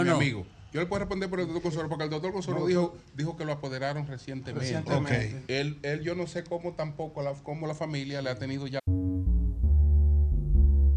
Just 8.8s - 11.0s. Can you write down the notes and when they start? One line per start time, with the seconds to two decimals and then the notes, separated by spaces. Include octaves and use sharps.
8.87 F#2
9.26 A#1
9.63 D2
10.31 G1
10.54 C#2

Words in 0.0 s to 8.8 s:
mi no. amigo. Yo le puedo responder por el doctor Consoro, porque el doctor Consoro No, dijo, dijo que lo apoderaron recientemente. Recientemente. Él, él, yo no sé cómo tampoco, la, cómo la familia le ha tenido ya